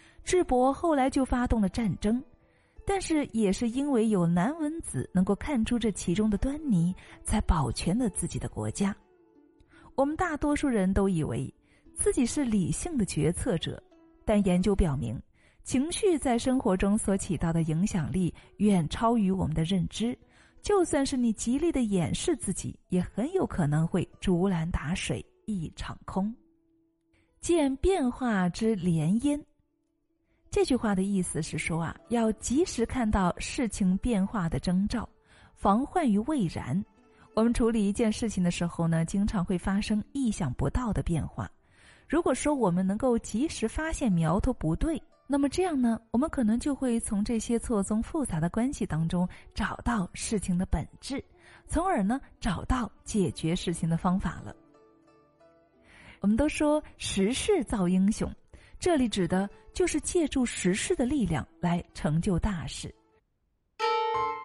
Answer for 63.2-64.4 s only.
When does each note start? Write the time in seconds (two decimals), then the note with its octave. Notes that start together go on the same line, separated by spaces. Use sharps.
63.80 A4 A#4 A#5
64.14 C6